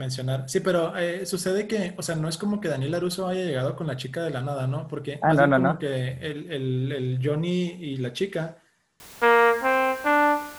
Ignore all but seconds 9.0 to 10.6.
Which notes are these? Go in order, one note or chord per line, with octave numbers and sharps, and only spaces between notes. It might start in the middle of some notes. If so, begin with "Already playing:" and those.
A#3
C4
D4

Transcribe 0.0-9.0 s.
mencionar. Sí, pero eh, sucede que, o sea, no es como que Daniel Laruso haya llegado con la chica de la nada, ¿no? Porque Ah, no, no, como no. que el, el- el Johnny y la chica,